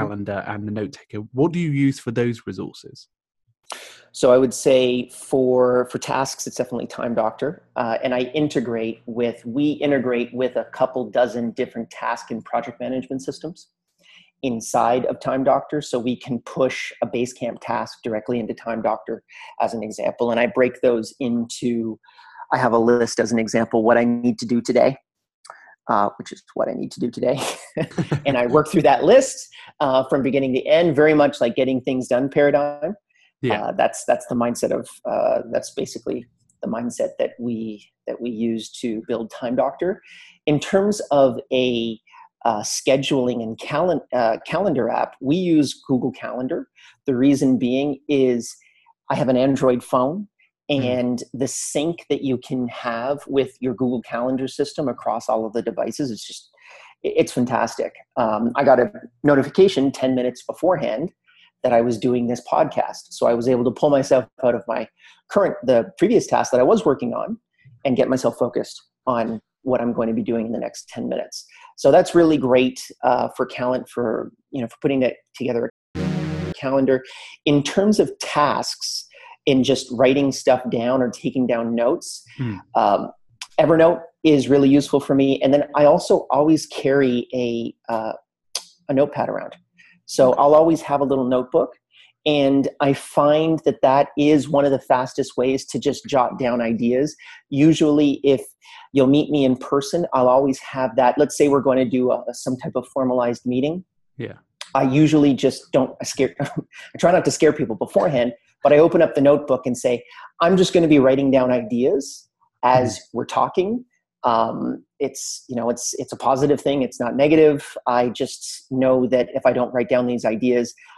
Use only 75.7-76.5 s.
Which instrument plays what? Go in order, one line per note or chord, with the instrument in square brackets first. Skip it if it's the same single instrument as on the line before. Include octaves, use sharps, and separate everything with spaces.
[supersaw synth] F2 D#3 F#3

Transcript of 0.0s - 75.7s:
calendar and the note taker what do you use for those resources so i would say for for tasks it's definitely time doctor uh, and i integrate with we integrate with a couple dozen different task and project management systems inside of time doctor so we can push a basecamp task directly into time doctor as an example and i break those into i have a list as an example what i need to do today uh, which is what I need to do today. and I work through that list uh, from beginning to end, very much like getting things done paradigm. Yeah. Uh, that's that's the mindset of uh, that's basically the mindset that we that we use to build Time Doctor. In terms of a uh, scheduling and calen- uh, calendar app, we use Google Calendar. The reason being is I have an Android phone, mm-hmm. and the sync that you can have with your Google Calendar system across all of the devices is just it's fantastic. Um, I got a notification 10 minutes beforehand that I was doing this podcast. So I was able to pull myself out of my current, the previous task that I was working on and get myself focused on what I'm going to be doing in the next 10 minutes. So that's really great uh, for Calent for, you know, for putting it together a